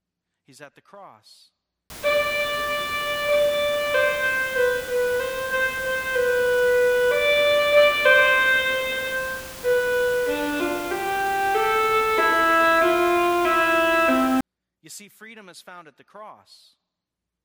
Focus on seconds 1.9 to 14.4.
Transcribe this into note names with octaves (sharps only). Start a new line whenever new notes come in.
D5
D5
C5
B4
B4
C5
C5
C5
B4
D5
D5
C5
B4
D4
F4
G4
A4
E4
F4
E4
C4